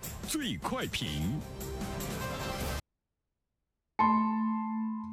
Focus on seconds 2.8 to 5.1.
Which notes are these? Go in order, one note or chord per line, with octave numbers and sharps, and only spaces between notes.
A3 A5 B5 C6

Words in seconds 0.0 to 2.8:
最快评。